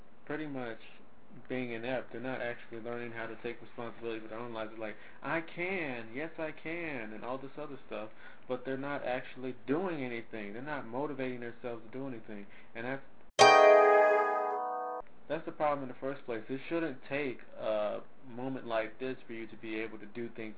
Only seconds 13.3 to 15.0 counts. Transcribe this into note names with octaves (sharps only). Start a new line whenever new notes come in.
A3 B3 D#4 G#4 D#5 G5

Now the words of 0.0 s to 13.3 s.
pretty much being inept. They're not actually learning how to take responsibility for their own lives. They're like, I can, yes I can, and all this other stuff, but they're not actually doing anything. They're not motivating themselves to do anything, and that's